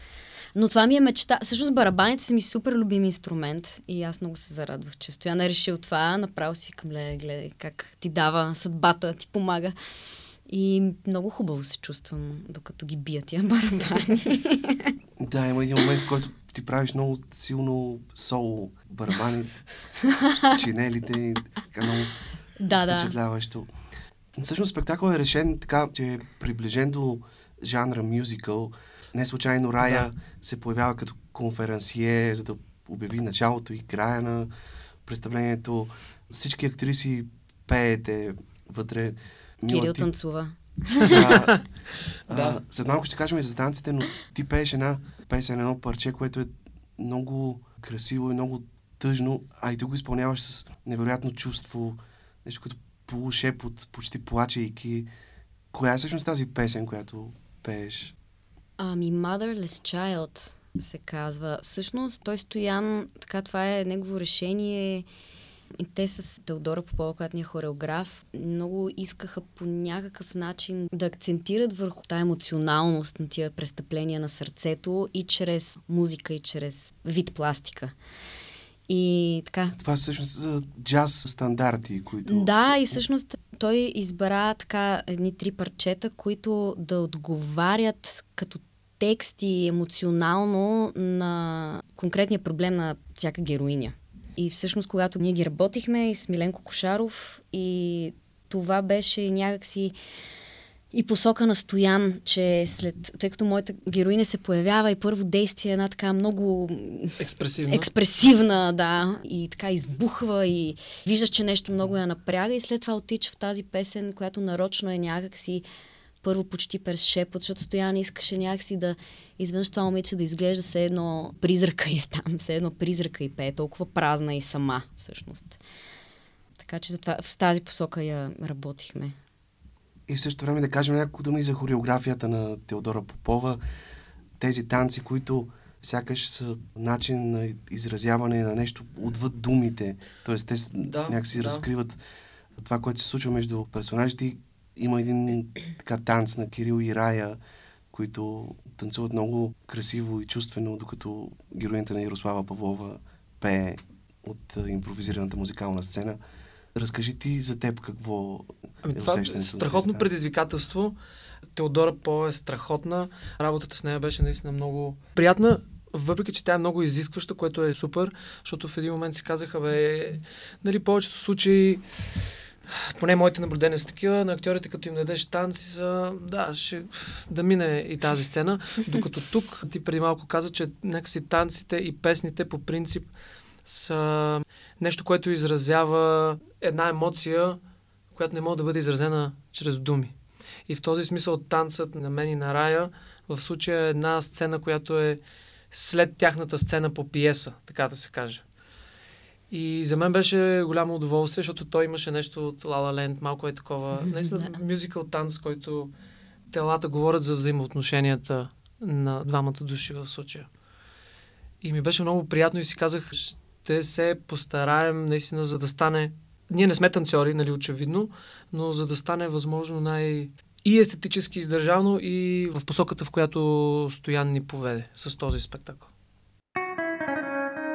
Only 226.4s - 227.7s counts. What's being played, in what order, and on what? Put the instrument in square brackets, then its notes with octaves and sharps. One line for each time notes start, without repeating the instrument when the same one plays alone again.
[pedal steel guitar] F#4
E4
D#4
C#4
D#4
C#4
D#4